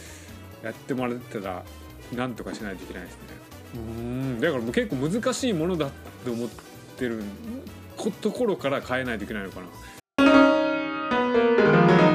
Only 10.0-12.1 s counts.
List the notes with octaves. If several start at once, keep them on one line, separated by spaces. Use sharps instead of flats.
C#4
D#4
C#4
B3
A#3
G#3
D#3
F3
F#3
D#4